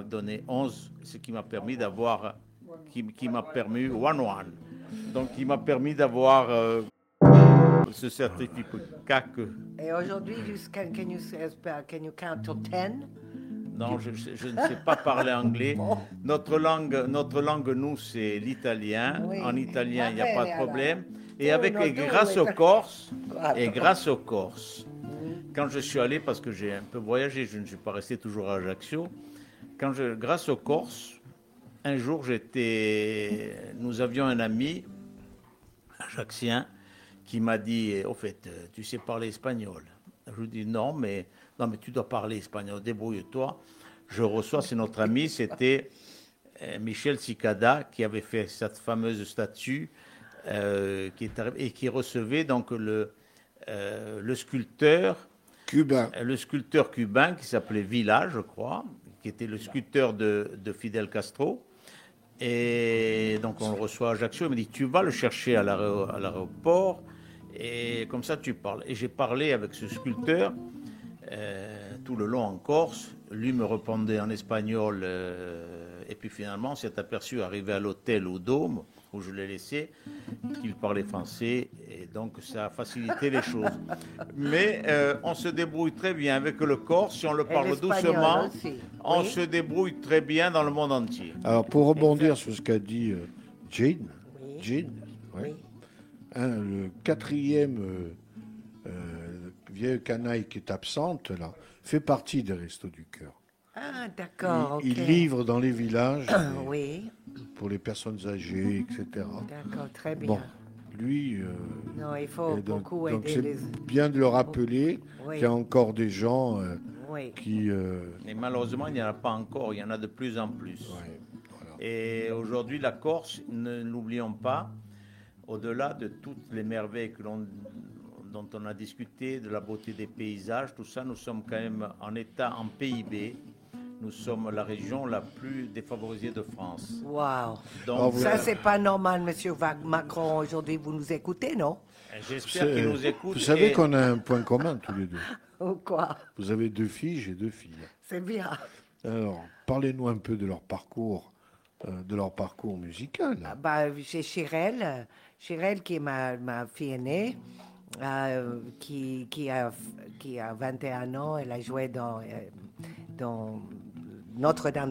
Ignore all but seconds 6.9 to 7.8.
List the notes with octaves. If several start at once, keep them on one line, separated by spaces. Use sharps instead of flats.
C#2 C#3 E3 G3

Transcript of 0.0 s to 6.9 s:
donné 11, ce qui m'a permis d'avoir. Qui, qui m'a permis one, one. Donc, il m'a permis d'avoir euh,